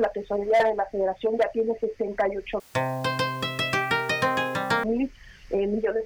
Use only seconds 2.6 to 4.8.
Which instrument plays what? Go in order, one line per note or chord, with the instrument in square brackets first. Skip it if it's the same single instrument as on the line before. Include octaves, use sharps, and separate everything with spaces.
[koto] C3
C5
C5
E5
E5
G4
A#4
D#5
C4
G#4
G3
A#3